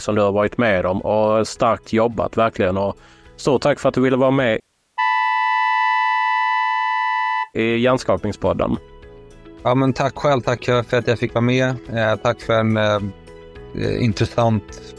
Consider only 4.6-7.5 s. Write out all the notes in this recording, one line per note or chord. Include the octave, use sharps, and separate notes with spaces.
A5 B5